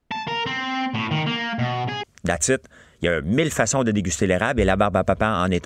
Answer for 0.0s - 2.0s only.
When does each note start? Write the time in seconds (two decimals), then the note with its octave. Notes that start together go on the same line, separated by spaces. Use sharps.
0.12 A5
0.28 A#4
0.46 C4
0.95 A2
1.12 D#3
1.27 A#3
1.59 B2
1.89 G#4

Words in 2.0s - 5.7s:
That's it. Il y a mille façons de déguster l'érable et la barbe à papa en est